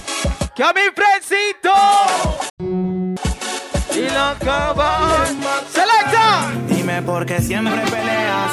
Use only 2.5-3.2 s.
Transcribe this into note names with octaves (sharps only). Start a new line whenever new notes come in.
F#3
F#3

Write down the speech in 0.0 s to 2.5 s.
Que a mi frencito.